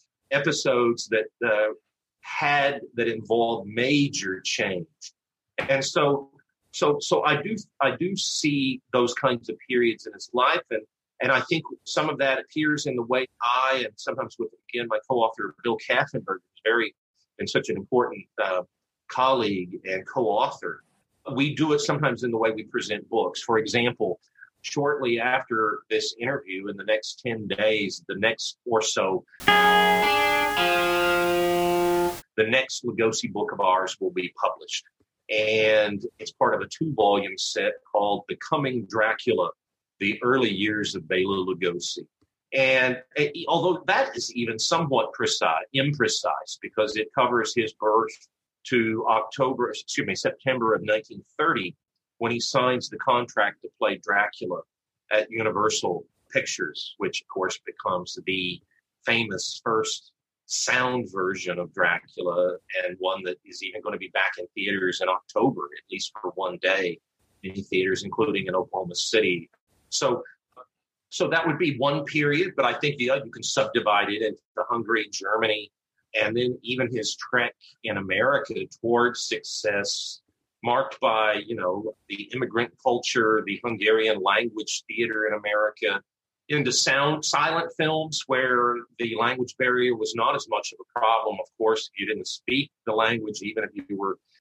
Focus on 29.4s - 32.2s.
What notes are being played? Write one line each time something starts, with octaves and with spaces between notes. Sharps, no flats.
F#2 G#4
D4
F3